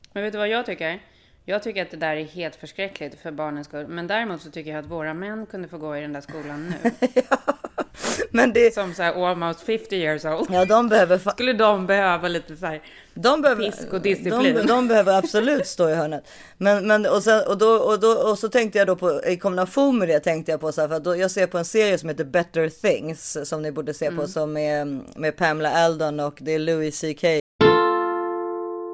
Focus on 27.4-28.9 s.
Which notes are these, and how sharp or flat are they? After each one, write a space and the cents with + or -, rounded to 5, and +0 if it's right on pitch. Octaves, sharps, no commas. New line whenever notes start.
F4 +0 A4 +0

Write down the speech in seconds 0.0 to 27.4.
Men vet du vad jag tycker? Jag tycker att det där är helt förskräckligt för barnens skull. Men däremot så tycker jag att våra män kunde få gå i den där skolan nu. ja. Men det... Som så här almost 50 years old. Ja, de behöver... Skulle de behöva lite så här de behöver, pisk och disciplin? De, de, behöver absolut stå i hörnet. Men, men och, sen, och, då, och, då, och så tänkte jag då på, i kombination med det tänkte jag på så här, för då, jag ser på en serie som heter Better Things som ni borde se mm. på som är med Pamela Eldon och det är Louis CK